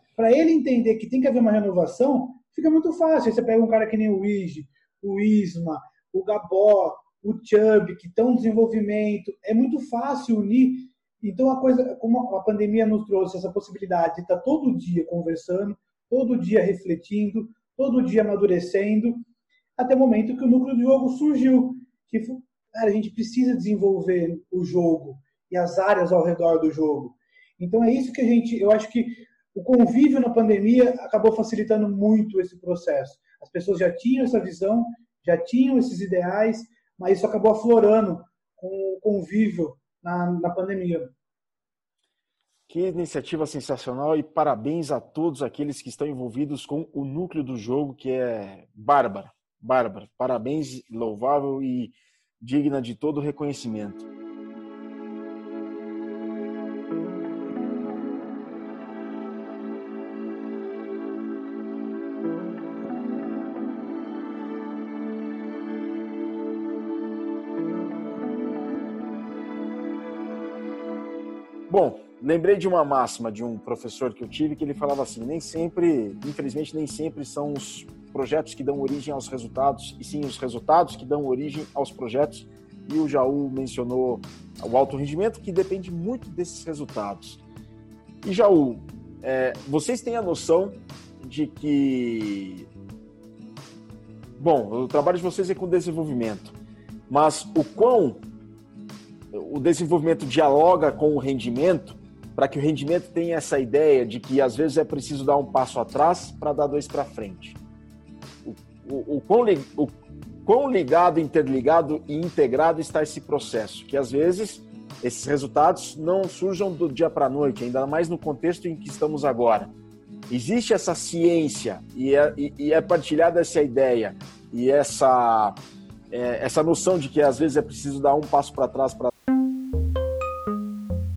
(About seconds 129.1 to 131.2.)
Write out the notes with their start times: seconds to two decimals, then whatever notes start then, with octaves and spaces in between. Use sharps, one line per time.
129.28 C4
129.73 D#2
129.96 C5
130.21 D#6
130.47 G#3
130.90 F2